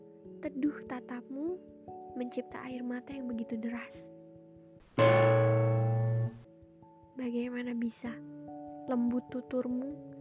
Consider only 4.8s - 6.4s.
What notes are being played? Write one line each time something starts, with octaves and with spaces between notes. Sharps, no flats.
A#2 A4 C#5 C6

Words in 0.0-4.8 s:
teduh tatapmu mencipta air mata yang begitu deras?